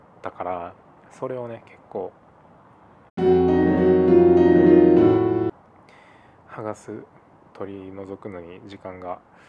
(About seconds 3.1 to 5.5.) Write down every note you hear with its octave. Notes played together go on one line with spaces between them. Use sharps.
F2 F#4
D#4
D#3 F#3
F#4
F2 F4
D#4
D#3 F#3
F4
A2 F#4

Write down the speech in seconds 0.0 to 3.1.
たからそれをね結構